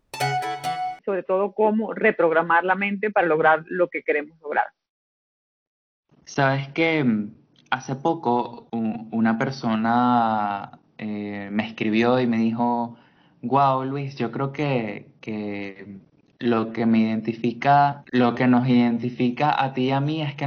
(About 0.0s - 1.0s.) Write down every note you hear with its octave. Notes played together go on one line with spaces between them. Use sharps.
A5
C#3 F#5
A3 E4 F#5
E3 F#5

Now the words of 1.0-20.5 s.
sobre todo cómo reprogramar la mente para lograr lo que queremos lograr. Sabes que mm, hace poco una persona eh, me escribió y me dijo, wow Luis, yo creo que, que lo que me identifica, lo que nos identifica a ti y a mí es que